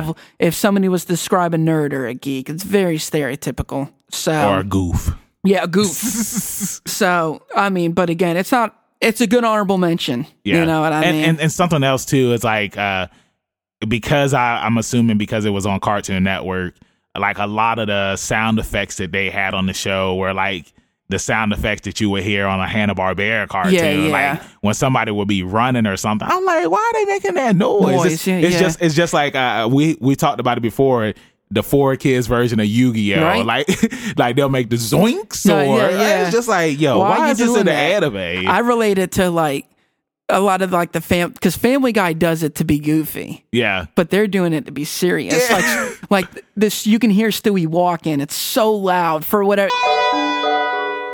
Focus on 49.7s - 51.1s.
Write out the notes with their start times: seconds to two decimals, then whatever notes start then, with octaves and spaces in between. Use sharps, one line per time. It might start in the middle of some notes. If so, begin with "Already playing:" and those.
Already playing: B4
49.83 A4 D5 F#5
50.12 D4
50.43 A4 D5 F#5
50.73 G#4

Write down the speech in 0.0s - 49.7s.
of if somebody was to describe a nerd or a geek. It's very stereotypical. So or a goof. yeah, a goof. so I mean, but again, it's not. It's a good honorable mention. Yeah. You know what I and, mean? And, and something else too is like uh because I, I'm assuming because it was on Cartoon Network, like a lot of the sound effects that they had on the show were like the sound effects that you would hear on a Hanna Barbera cartoon. Yeah, yeah. Like when somebody would be running or something, I'm like, why are they making that noise? Noise, it's yeah, it's just it's just like uh, we we talked about it before. The four kids version of Yu-Gi-Oh, Right. like like they'll make the zoinks No, or yeah, yeah. it's just like yo, Why why, is this in the anime? I relate it to like a lot of like the fam because Family Guy does it to be goofy, yeah, but they're doing it to be serious. Like like this, you can hear Stewie walking. It's so loud for whatever.